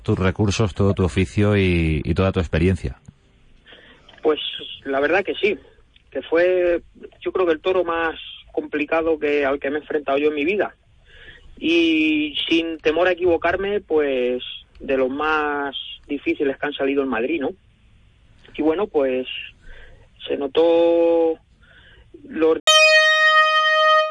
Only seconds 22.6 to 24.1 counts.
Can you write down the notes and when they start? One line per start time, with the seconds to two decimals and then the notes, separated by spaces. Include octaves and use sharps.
22.67 D#5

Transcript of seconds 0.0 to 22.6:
tus recursos, todo tu oficio y, y toda tu experiencia. Pues la verdad que sí, que fue yo creo que el toro más complicado que al que me he enfrentado yo en mi vida. Y sin temor a equivocarme, pues de los más difíciles que han salido en Madrid, ¿no? Y bueno, pues se notó los